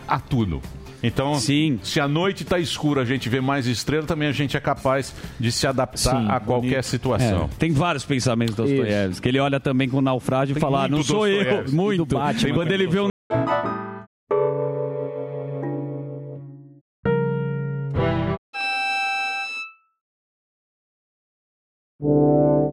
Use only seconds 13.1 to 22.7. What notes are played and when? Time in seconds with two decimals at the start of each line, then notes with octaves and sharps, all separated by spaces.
13.30 B1 C#3 E3 E4 A4
13.47 D5 E5 F#5 A5 B5 D#6
13.63 A2 G3 D#6
14.31 C#3 G#4 A4 B4 D5
15.62 D4 F4
17.05 C#3 F3 G3 A#4
17.95 F#1 B2 D#3 E3 G3
18.56 G5 E6
22.03 C2 D3